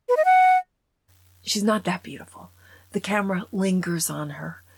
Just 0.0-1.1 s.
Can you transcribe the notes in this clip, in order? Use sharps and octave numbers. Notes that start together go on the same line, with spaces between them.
B4
D#5
F#5